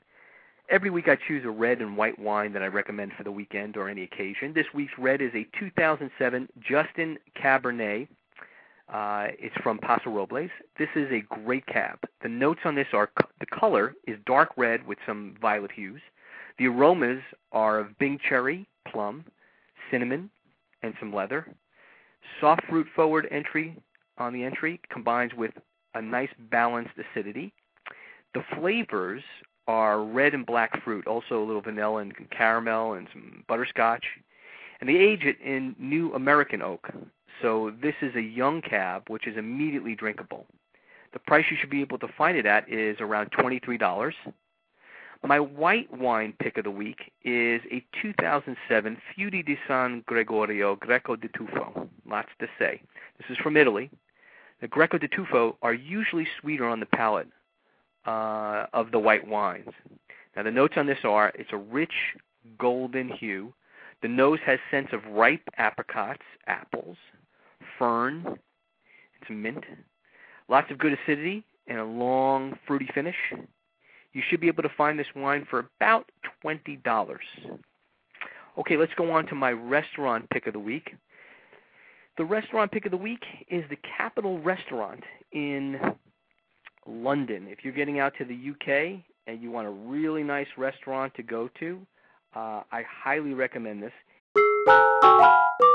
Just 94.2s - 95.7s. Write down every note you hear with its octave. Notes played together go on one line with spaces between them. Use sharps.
G#4 E6 C7
A4 C5 G#5 A#5 E6 F#6
F#4 A4 G5 G#5 C#6 E6
F5 F#5 G#5 B5 F6
B4 D6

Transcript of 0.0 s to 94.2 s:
Every week I choose a red and white wine that I recommend for the weekend or any occasion. This week's red is a 2007 Justin Cabernet. Uh, it's from Paso Robles. This is a great cab. The notes on this are the color is dark red with some violet hues. The aromas are of Bing cherry, plum, cinnamon, and some leather. Soft fruit forward entry on the entry combines with a nice balanced acidity. The flavors are red and black fruit, also a little vanilla and caramel and some butterscotch. And they age it in new American oak. So this is a young cab, which is immediately drinkable. The price you should be able to find it at is around $23. My white wine pick of the week is a 2007 Feudi di San Gregorio Greco di Tufo. Lots to say. This is from Italy. The Greco di Tufo are usually sweeter on the palate uh, of the white wines. Now the notes on this are it's a rich golden hue. The nose has scents of ripe apricots, apples, fern, it's mint. Lots of good acidity and a long fruity finish. You should be able to find this wine for about twenty dollars. Okay, let's go on to my restaurant pick of the week. The restaurant pick of the week is the Capital Restaurant in London. If you're getting out to the UK and you want a really nice restaurant to go to, uh, I highly recommend this.